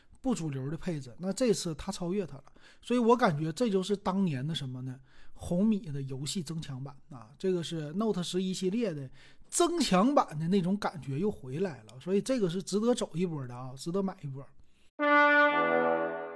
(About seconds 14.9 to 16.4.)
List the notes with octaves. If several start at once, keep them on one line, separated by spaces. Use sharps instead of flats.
D4
E2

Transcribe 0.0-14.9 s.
不主流的配置，那这次它超越它了，所以我感觉这就是当年的什么呢？红米的游戏增强版啊，这个是 Note 十一系列的 增强版的那种感觉又回来了，所以这个是值得走一波的啊，值得买一波。